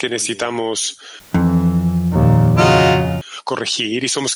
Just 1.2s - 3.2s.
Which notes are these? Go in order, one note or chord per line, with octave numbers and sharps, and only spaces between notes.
F2 E3
D#2 A#2
C#3 F#3 F4 D#5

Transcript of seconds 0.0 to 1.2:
que necesitamos